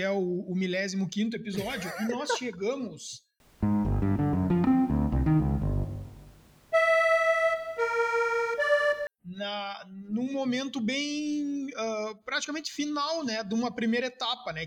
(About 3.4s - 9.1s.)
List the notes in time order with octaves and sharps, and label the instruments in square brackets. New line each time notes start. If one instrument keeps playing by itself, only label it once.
[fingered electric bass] G#2
G1
G2
D3
F#2
F3
C4
D2
C2
D#3
C#2
G1
[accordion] E5
A#4
D5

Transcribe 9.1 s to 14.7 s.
na, num momento bem ah, praticamente final, né, de uma primeira etapa, né,